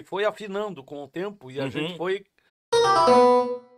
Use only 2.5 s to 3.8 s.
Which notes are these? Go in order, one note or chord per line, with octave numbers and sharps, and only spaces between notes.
A#4
G4
E4
B3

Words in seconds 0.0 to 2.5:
foi afinando com o tempo e a gente foi